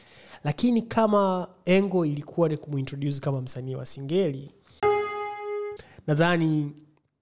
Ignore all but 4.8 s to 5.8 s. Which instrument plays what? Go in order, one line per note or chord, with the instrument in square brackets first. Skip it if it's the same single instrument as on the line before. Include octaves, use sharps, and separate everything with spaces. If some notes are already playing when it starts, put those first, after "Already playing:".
[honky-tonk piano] G#4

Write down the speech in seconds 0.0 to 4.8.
Lakini kama engo ilikuwa ni kumuintroduce kama msanii wa singeli